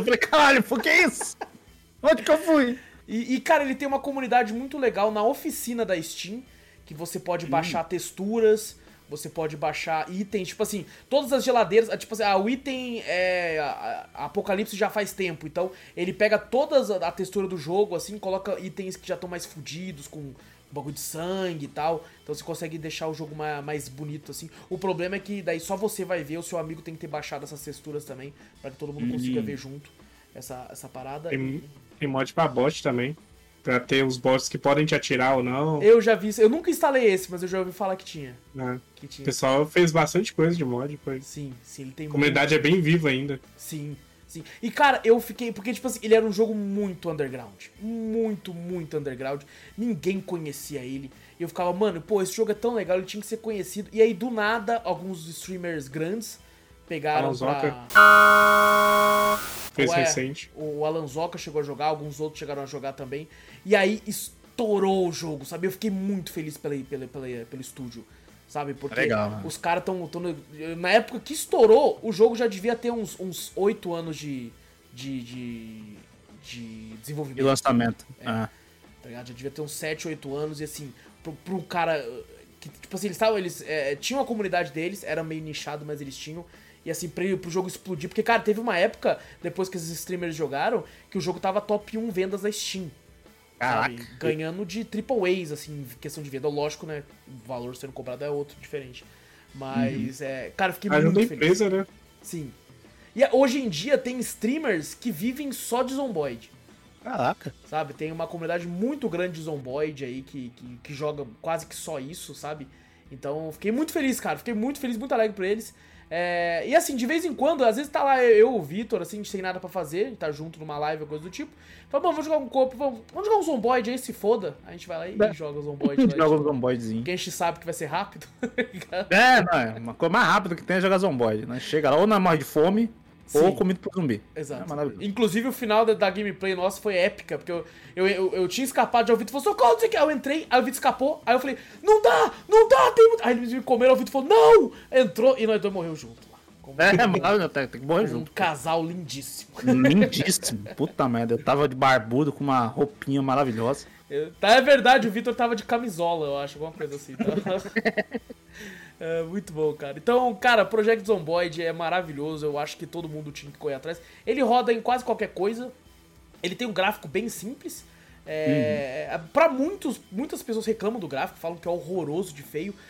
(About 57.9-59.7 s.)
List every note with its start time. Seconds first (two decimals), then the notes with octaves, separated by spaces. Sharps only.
57.95 G#3 C#6 D#6 F6 F#6